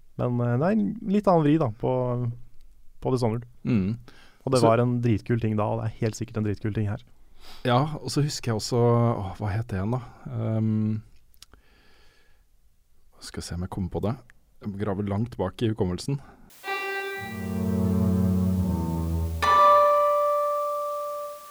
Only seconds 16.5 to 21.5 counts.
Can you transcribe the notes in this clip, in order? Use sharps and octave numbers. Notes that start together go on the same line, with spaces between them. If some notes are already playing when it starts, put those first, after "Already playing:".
G4
F#2 A2
E2
D5 B5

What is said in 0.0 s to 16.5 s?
Men eh, det er en litt annen vri da, på, på Dishonored. Mm. Og det Så- var en dritkul ting da, og det er helt sikkert en dritkul ting her. Ja, og så husker jeg også åh, Hva het det igjen, da? Um, skal se om jeg kommer på det. Jeg graver langt bak i hukommelsen.